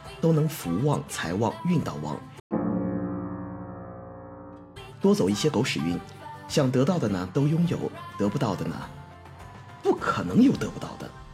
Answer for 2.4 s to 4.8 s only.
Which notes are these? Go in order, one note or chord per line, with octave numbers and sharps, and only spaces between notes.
A#1 F#2 F4